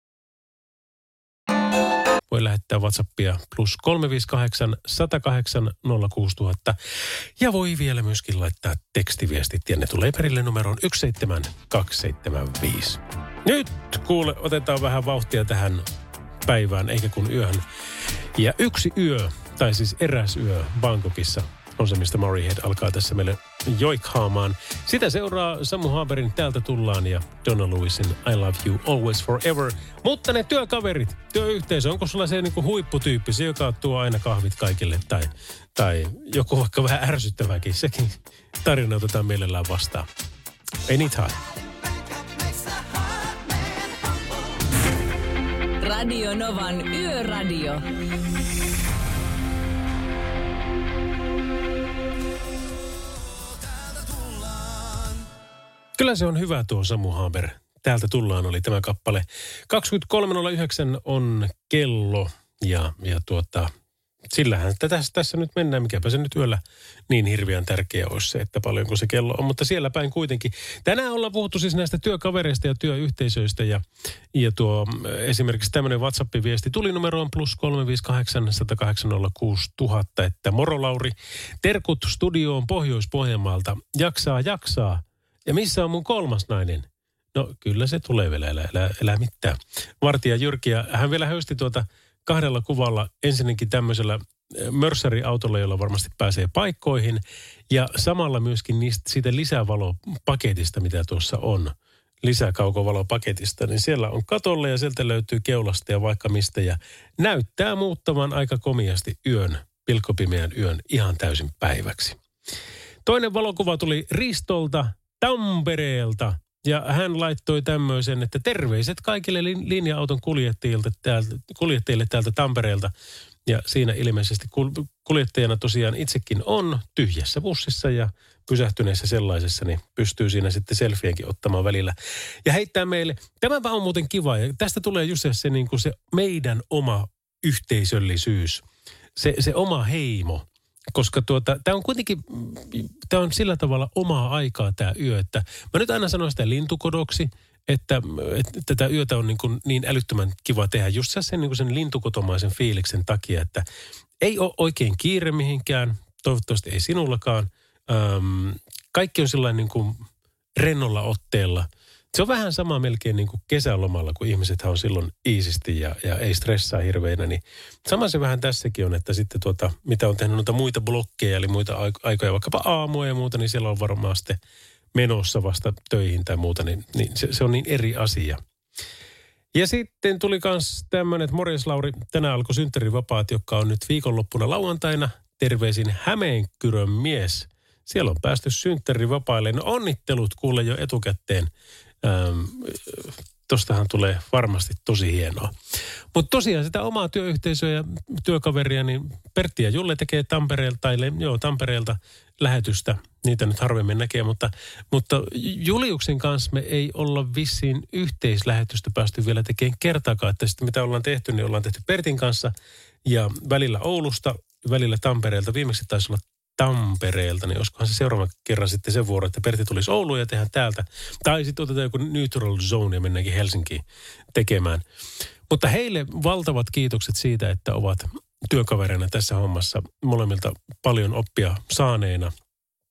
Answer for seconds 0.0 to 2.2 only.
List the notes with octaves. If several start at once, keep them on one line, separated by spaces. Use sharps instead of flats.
F3 G#3 D4
E4 F#4 C5
A5
C#3 C4 D#4 F4 A4 C5 F5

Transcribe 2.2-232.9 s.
Voi lähettää WhatsAppia plus 358 108 06000. Ja voi vielä myöskin laittaa tekstiviestit ja ne tulee perille numeroon 17275. Nyt kuule, otetaan vähän vauhtia tähän päivään, eikä kun yöhön. Ja yksi yö, tai siis eräs yö Bangkokissa on se, mistä Murrayhead alkaa tässä meille joikhaamaan. Sitä seuraa Samu Haberin Täältä tullaan ja Donna Lewisin I Love You Always Forever. Mutta ne työkaverit, työyhteisö, onko sulla se niinku huipputyyppi, se joka tuo aina kahvit kaikille tai, tai joku vaikka vähän ärsyttäväkin, sekin tarina otetaan mielellään vastaan. Anytime. Radio Novan Yöradio. Kyllä se on hyvä tuo Samu Haber. Täältä tullaan oli tämä kappale. 23.09 on kello ja, ja tuota, sillähän tässä, tässä nyt mennään. Mikäpä se nyt yöllä niin hirveän tärkeä olisi se, että paljonko se kello on. Mutta siellä päin kuitenkin. Tänään ollaan puhuttu siis näistä työkavereista ja työyhteisöistä. Ja, ja tuo esimerkiksi tämmöinen WhatsApp-viesti tuli numeroon plus 358 108 että moro Lauri, terkut studioon Pohjois-Pohjanmaalta. Jaksaa, jaksaa. Ja missä on mun kolmas nainen? No kyllä se tulee vielä, elää, elää, elää mitään. Vartija Jyrki, ja hän vielä höysti tuota kahdella kuvalla ensinnäkin tämmöisellä Mercery-autolla, jolla varmasti pääsee paikkoihin. Ja samalla myöskin niistä, siitä lisävalopaketista, mitä tuossa on, lisäkaukovalopaketista, niin siellä on katolle ja sieltä löytyy keulasta ja vaikka mistä. Ja näyttää muuttavan aika komiasti yön, pilkkopimeän yön ihan täysin päiväksi. Toinen valokuva tuli Ristolta, Tampereelta. Ja hän laittoi tämmöisen, että terveiset kaikille linja-auton kuljettajille täältä, kuljettajille täältä Tampereelta. Ja siinä ilmeisesti kuljettajana tosiaan itsekin on tyhjässä bussissa ja pysähtyneessä sellaisessa, niin pystyy siinä sitten selfienkin ottamaan välillä. Ja heittää meille, tämä on muuten kiva, ja tästä tulee just se, niin kuin se meidän oma yhteisöllisyys, se, se oma heimo koska tuota, tämä on kuitenkin, tämä on sillä tavalla omaa aikaa tämä yö, että mä nyt aina sanon sitä lintukodoksi, että, että tätä yötä on niin, kuin niin älyttömän kiva tehdä just sen, niin kuin sen lintukotomaisen fiiliksen takia, että ei ole oikein kiire mihinkään, toivottavasti ei sinullakaan. Öm, kaikki on sellainen niin kuin rennolla otteella– se on vähän sama melkein niin kuin kesälomalla, kun ihmiset on silloin iisisti ja, ja ei stressaa hirveänä. Niin sama se vähän tässäkin on, että sitten tuota, mitä on tehnyt noita muita blokkeja, eli muita aikoja, vaikkapa aamuja ja muuta, niin siellä on varmaan sitten menossa vasta töihin tai muuta, niin, niin se, se on niin eri asia. Ja sitten tuli myös tämmöinen, että morjes Lauri, tänään alkoi synttärivapaat, joka on nyt viikonloppuna lauantaina. Terveisin Hämeenkyrön mies. Siellä on päästy synttärivapaille. No onnittelut kuule jo etukäteen Ähm, tostahan tulee varmasti tosi hienoa. Mutta tosiaan sitä omaa työyhteisöä ja työkaveria, niin Pertti ja Julle tekee Tampereelta, tai joo, Tampereelta lähetystä. Niitä nyt harvemmin näkee, mutta, mutta Juliuksen kanssa me ei olla vissiin yhteislähetystä päästy vielä tekemään kertaakaan. Että sitten mitä ollaan tehty, niin ollaan tehty Pertin kanssa ja välillä Oulusta, välillä Tampereelta. Viimeksi taisi olla Tampereelta, niin olisikohan se seuraavan kerran sitten sen vuoro, että Pertti tulisi Ouluun ja tehdään täältä. Tai sitten otetaan joku neutral zone ja mennäänkin Helsinkiin tekemään. Mutta heille valtavat kiitokset siitä, että ovat työkavereina tässä hommassa molemmilta paljon oppia saaneena–